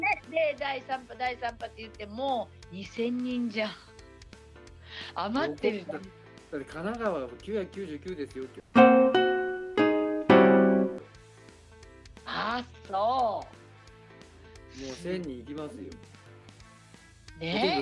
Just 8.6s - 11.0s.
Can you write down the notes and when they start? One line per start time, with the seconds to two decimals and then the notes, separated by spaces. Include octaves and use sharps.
8.76 A#3 C4 C5 F#5
9.15 F#4
9.78 D#4 G#4
10.30 G3 C4 C#4 E4 F#4 G4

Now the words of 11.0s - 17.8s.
もあそ う1000人いきますよ。うね。